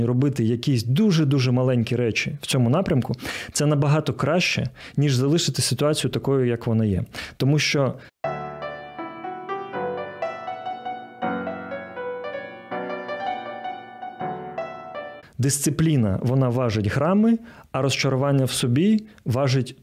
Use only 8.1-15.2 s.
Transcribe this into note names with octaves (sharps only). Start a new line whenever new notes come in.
D2 D3 F#3 E5
D5
E4
F#4
G4
G2 D3 F#3 B4
D5
E5
F#5
F#5
F#5
F#2 E3 A#3 C#4 F#5
E5
C#5
B4
D5
C#5
B2 F#3 C#4 D5
D5
D5
G5
F#5
D5
F#5
F#5
E2 D3 F#3 F#5
E5
D5